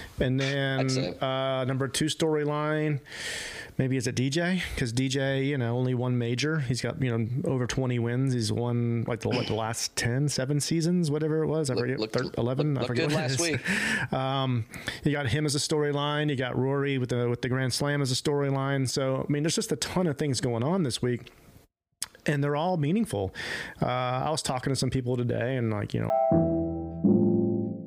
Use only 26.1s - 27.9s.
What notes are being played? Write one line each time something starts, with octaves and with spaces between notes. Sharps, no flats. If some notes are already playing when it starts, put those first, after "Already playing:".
Already playing: E5 G5
E2 E3
A1 G2 F3